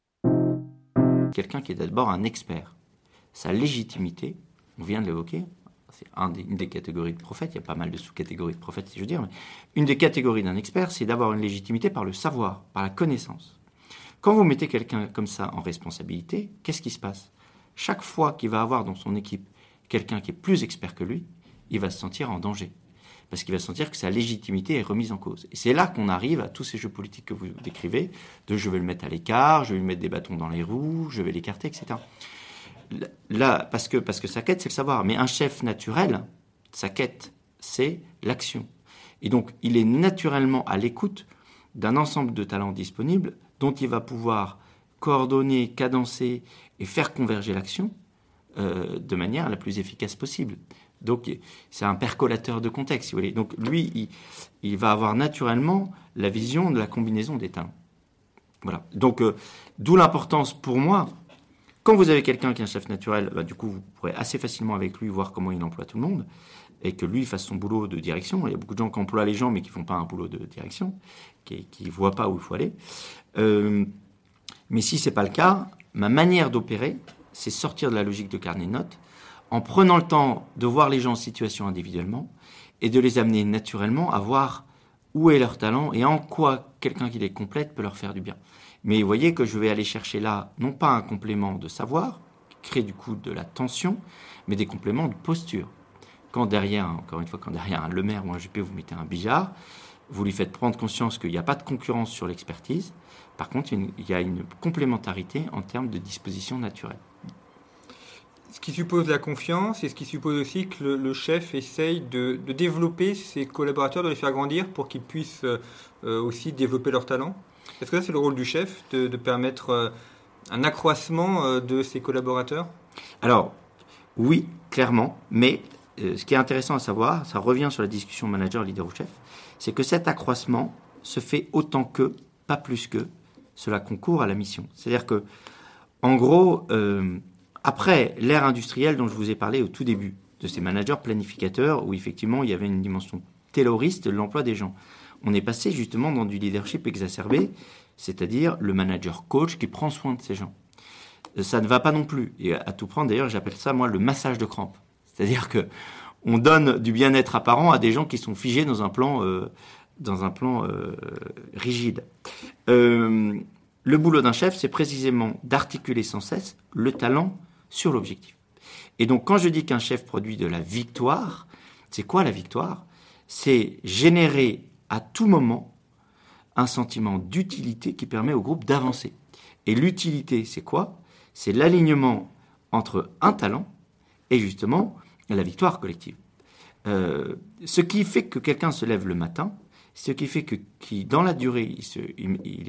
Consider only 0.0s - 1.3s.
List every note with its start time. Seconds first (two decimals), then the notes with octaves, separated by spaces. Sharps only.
0.24 C3 F3 C4 D#4
0.96 C3 F3 C4 D#4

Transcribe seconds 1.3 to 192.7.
quelqu'un qui est d'abord un expert, sa légitimité, on vient de l'évoquer, c'est une des catégories de prophètes, il y a pas mal de sous-catégories de prophètes si je veux dire, mais une des catégories d'un expert, c'est d'avoir une légitimité par le savoir, par la connaissance. Quand vous mettez quelqu'un comme ça en responsabilité, qu'est-ce qui se passe? Chaque fois qu'il va avoir dans son équipe quelqu'un qui est plus expert que lui, il va se sentir en danger parce qu'il va sentir que sa légitimité est remise en cause. Et c'est là qu'on arrive à tous ces jeux politiques que vous décrivez, de je vais le mettre à l'écart, je vais lui mettre des bâtons dans les roues, je vais l'écarter, etc. Là, parce que, parce sa quête, c'est le savoir. Mais un chef naturel, sa quête, c'est l'action. Et donc, il est naturellement à l'écoute d'un ensemble de talents disponibles dont il va pouvoir coordonner, cadencer et faire converger l'action euh, de manière la plus efficace possible. Donc c'est un percolateur de contexte, si vous voulez. Donc lui, il, va avoir naturellement la vision de la combinaison des talents. Voilà. Donc euh, d'où l'importance pour moi. Quand vous avez quelqu'un qui est un chef naturel, bah, du coup vous pourrez assez facilement avec lui voir comment il emploie tout le monde et que lui fasse son boulot de direction. Il y a beaucoup de gens qui emploient les gens mais qui font pas un boulot de direction, qui ne voient pas où il faut aller. Euh, mais si c'est pas le cas, ma manière d'opérer, c'est sortir de la logique de carnet de notes en prenant le temps de voir les gens en situation individuellement et de les amener naturellement à voir où est leur talent et en quoi quelqu'un qui les complète peut leur faire du bien. Mais vous voyez que je vais aller chercher là, non pas un complément de savoir, qui crée du coup de la tension, mais des compléments de posture. Quand derrière, encore une fois, quand derrière un Le Maire ou un Juppé, vous mettez un Bijard, vous lui faites prendre conscience qu'il n'y a pas de concurrence sur l'expertise. Par contre, il y a une complémentarité en termes de disposition naturelle. Ce qui suppose la confiance et ce qui suppose aussi que le, chef essaye de, développer ses collaborateurs, de les faire grandir pour qu'ils puissent euh, aussi développer leurs talents. Est-ce que c'est le rôle du chef de, permettre euh, un accroissement euh, de ses collaborateurs? Alors, oui, clairement, mais ce qui est intéressant à savoir, ça revient sur la discussion manager, leader ou chef, c'est que cet accroissement se fait autant que, pas plus que, cela concourt à la mission. C'est-à-dire que, en gros, après l'ère industrielle dont je vous ai parlé au tout début, de ces managers planificateurs, où effectivement il y avait une dimension tayloriste de l'emploi des gens, on est passé justement dans du leadership exacerbé, c'est-à-dire le manager coach qui prend soin de ses gens. Ça ne va pas non plus. Et à tout prendre, d'ailleurs, j'appelle ça moi le massage de crampes. C'est-à-dire que on donne du bien-être apparent à des gens qui sont figés dans un plan, euh, dans un plan euh, rigide. Euh, le boulot d'un chef, c'est précisément d'articuler sans cesse le talent sur l'objectif. Et donc quand je dis qu'un chef produit de la victoire, c'est quoi la victoire? C'est générer à tout moment un sentiment d'utilité qui permet au groupe d'avancer. Et l'utilité, c'est quoi? C'est l'alignement entre un talent et justement la victoire collective. Euh, ce qui fait que quelqu'un se lève le matin, ce qui fait que qui dans la durée il,